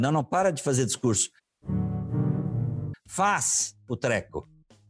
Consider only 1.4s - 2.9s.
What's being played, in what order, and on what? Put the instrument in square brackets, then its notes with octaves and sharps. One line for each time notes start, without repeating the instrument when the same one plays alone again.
[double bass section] E2 A2 D3 F#3
G#2 B2 D3 D#3 F#3 G3
G1 A#2 D3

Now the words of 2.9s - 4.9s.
Faz o treco.